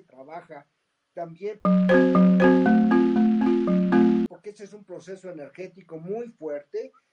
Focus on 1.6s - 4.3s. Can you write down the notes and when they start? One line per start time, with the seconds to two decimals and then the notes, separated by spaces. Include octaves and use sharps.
1.65 F#3
1.89 C4 F#4 C5
2.15 F#3
2.40 C4 F#4 C5
2.66 A3
2.91 C4 F4
3.16 A3
3.41 C4 F4
3.67 F#3
3.92 A3 C4 F4